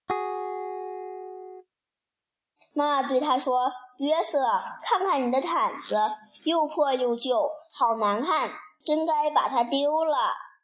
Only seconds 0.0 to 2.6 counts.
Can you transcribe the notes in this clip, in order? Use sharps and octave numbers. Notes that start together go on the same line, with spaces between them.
F#4 G#4